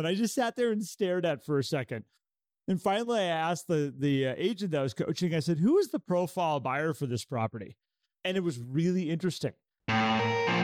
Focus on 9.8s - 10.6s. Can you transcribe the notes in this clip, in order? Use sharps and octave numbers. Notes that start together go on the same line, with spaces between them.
A2
A#4
A#2 F3